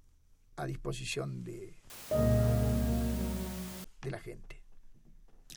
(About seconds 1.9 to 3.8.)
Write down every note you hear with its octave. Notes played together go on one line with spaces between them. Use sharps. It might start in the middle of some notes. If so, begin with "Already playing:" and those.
C2 A#2 C#3 A#3 D#5
F#3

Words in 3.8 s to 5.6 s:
la gente.